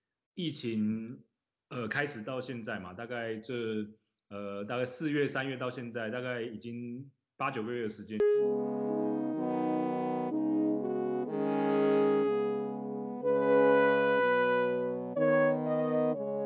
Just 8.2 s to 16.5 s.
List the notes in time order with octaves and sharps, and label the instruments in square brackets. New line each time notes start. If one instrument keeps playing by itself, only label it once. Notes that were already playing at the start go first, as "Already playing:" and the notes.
Already playing: [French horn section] G#4
C#3 G#3 B3
D#4
D#3 F#3 B3
C#3 G#3 B3 D#4
F#4
D#3 G#3 C#4 G#4
C#3 G#3 B3
C#3 G#3 C#4 B4
B2 F#3 B3
D#3 B3 C#5
D#5
C#3 G#3 C#4 C#5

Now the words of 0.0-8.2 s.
疫情呃开始到现在嘛，大概这。呃，大概四月、三月到现在，大概已经八九个月的时间。